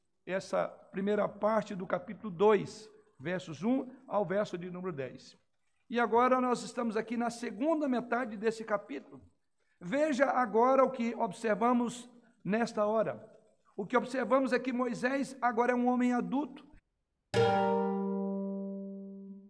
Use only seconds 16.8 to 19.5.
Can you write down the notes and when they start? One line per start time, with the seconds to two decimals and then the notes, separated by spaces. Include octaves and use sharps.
17.34 G3 A#4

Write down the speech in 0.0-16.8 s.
essa primeira parte do capítulo 2, versos 1 ao verso de número 10. E agora nós estamos aqui na segunda metade desse capítulo. Veja agora o que observamos nesta hora. O que observamos é que Moisés agora é um homem adulto.